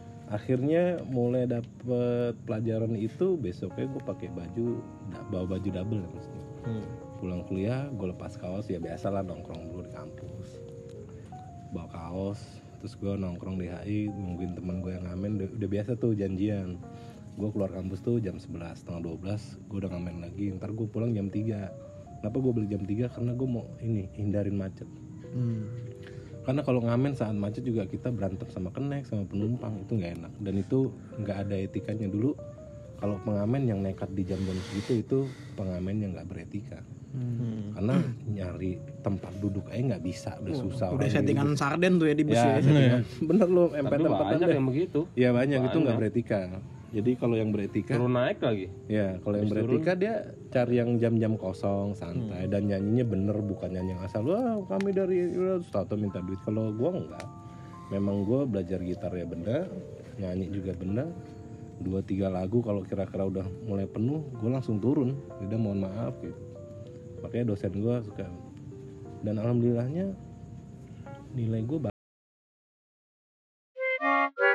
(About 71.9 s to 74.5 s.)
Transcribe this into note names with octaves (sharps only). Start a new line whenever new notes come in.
C5
C#4 D#5 F5 D6
G4 B4 C#5 F6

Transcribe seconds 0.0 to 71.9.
Akhirnya mulai dapet pelajaran itu besoknya gue pakai baju bawa baju double ya maksudnya. Hmm. Pulang kuliah gue lepas kaos ya biasalah nongkrong dulu di kampus. Bawa kaos, terus gue nongkrong di HI nungguin teman gue yang ngamen udah, udah biasa tuh janjian gue keluar kampus tuh jam 11 setengah 12 gue udah ngamen lagi ntar gue pulang jam 3 kenapa gue beli jam 3 karena gue mau ini hindarin macet Hmm. Karena kalau ngamen saat macet juga kita berantem sama kenek sama penumpang itu nggak enak. Dan itu nggak ada etikanya. Dulu kalau pengamen yang nekat di jam-jam segitu itu pengamen yang nggak beretika. Hmm. karena nyari tempat duduk aja nggak bisa udah susah udah settingan sarden tuh ya di bis ya, ya, bener lo tapi empet banyak yang begitu. Iya banyak, itu nggak beretika. Jadi kalau yang beretika, turun naik lagi ya kalau yang beretika dia cari yang jam-jam kosong, santai dan nyanyinya bener bukan nyanyi yang asal. Wah kami dari tahu minta duit. Kalau gua enggak, memang gua belajar gitar ya bener, nyanyi juga bener. Dua tiga lagu kalau kira-kira udah mulai penuh, gua langsung turun. Udah mohon maaf gitu. Makanya dosen gua suka. Dan alhamdulillahnya nilai gua